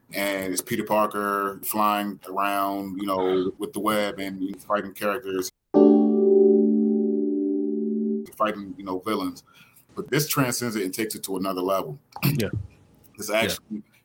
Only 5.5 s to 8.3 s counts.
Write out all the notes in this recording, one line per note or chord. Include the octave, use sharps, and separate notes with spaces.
A3 D4 F#4 G4